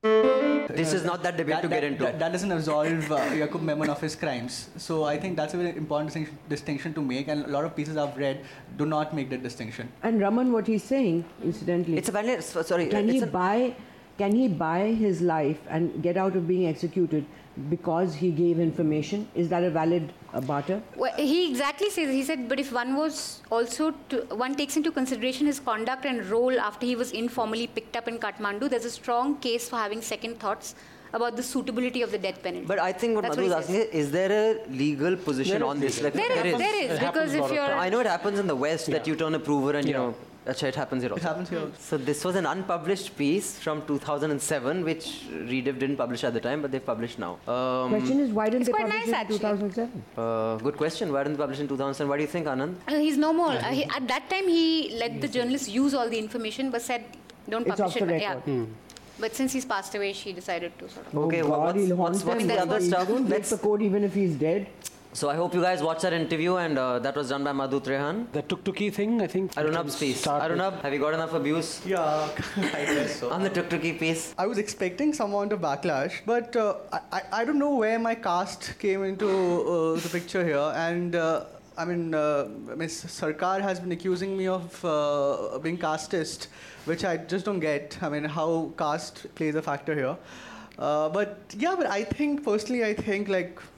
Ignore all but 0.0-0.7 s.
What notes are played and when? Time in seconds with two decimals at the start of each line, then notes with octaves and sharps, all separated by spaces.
0.04 A3
0.23 C4
0.41 D4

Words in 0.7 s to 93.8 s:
you This know, is not that debate to that, get into. That, that doesn't absolve uh, Yaqub Memon of his crimes. So I think that's a very important distinction, distinction to make, and a lot of pieces I've read do not make that distinction. And Raman, what he's saying, incidentally, It's a valid. Sorry. can it's he an- buy can he buy his life and get out of being executed because he gave information is that a valid uh, barter Well, he exactly says he said, but if one was also to, one takes into consideration his conduct and role after he was informally picked up in Kathmandu, there's a strong case for having second thoughts about the suitability of the death penalty. But I think what That's Madhu what is he asking is, is there a legal position There is on this? legal. Like, there is, there is It happens because if you're. I know it happens in the West that you turn a prover and you know. Achha, it happens here also. It happens here. So this was an unpublished piece from 2007, which Rediff didn't publish at the time, but they've published now. Um, question is why didn't It's they publish nice, in actually. 2007 uh, good question. Why didn't they publish in 2007? What do you think, Anand? Uh, he's no more. Uh, he, at that time, he let the journalists use all the information, but said, "Don't It's publish off it." the but- yeah. record. But since he's passed away, she decided to sort of. Okay, oh wha- God, what's- he'll haunt what's- what's the other He stuff? Let's- the code even if he's dead So I hope you guys watched that interview, and uh, that was done by Madhu Trehan. The tuk-tuki thing, I think. Arunab's piece. Start with- Arunab, have you got enough abuse Yeah, I guess so. on the tuk-tuki piece? I was expecting some amount of backlash, but uh, I, I, I don't know where my caste came into uh, the picture here. And uh, I mean, uh, Ms. Sarkar has been accusing me of uh, being casteist, which I just don't get. I mean, how caste plays a factor here. Uh, but yeah, but I think personally, I think like.